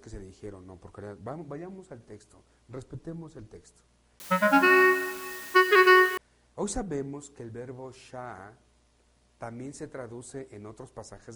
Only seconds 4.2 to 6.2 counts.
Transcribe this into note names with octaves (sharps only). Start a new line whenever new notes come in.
F#3
G#3
C#4
F#4
F#4
G#4
F#4
F#4